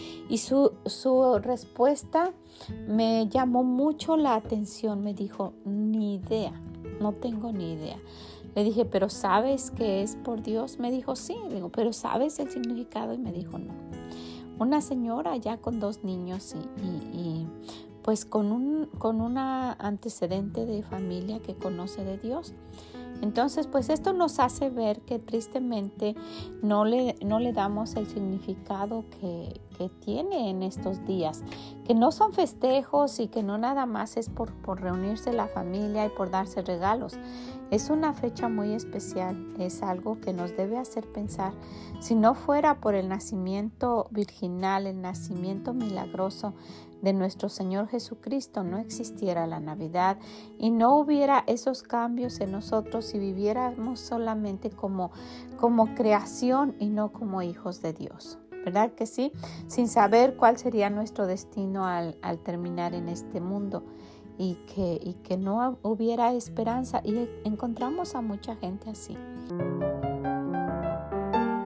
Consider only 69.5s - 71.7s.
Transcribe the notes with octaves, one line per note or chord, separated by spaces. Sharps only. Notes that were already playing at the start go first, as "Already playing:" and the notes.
Already playing: F3
C#3 C#5
D2 D5
C#3 F5
C#4 G5
F3
G5
D2
E5
D2
G3
A#3 A5